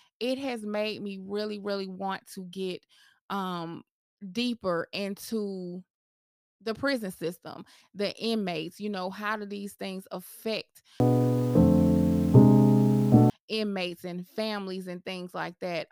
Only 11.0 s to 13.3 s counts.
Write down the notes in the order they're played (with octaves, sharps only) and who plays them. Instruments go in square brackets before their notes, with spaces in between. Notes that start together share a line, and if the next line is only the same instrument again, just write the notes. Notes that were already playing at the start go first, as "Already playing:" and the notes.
Already playing: [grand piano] B2 B3 D4 G#4
F2 D3 A3 C4
C3 G#3 D4
B2 A3 D4 A4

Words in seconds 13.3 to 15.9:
inmates and families and things like that?